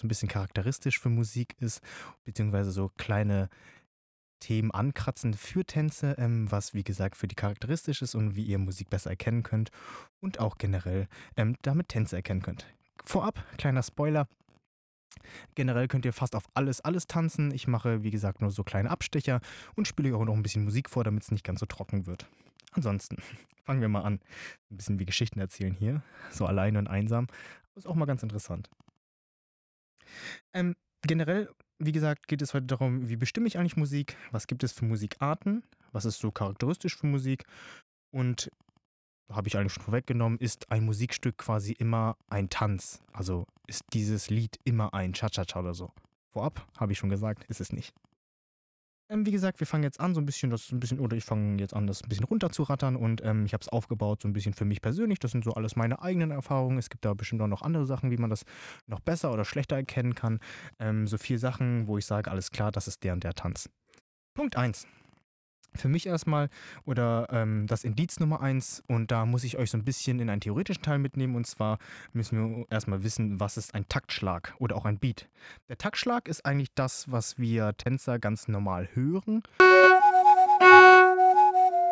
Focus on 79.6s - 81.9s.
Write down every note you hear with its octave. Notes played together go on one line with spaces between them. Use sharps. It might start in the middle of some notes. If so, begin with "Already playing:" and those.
Already playing: F#4
C#5
F#5
G#5
F#5
G#5
F#5
G#5
F#4 F#5
G#5
F#5
F#5
G#5
F#5
F5